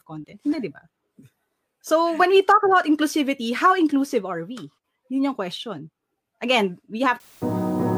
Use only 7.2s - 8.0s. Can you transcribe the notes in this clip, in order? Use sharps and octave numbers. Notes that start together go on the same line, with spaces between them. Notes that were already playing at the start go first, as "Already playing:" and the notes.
A2 F#3 B3 D#4
A2 F#3 B3 D#4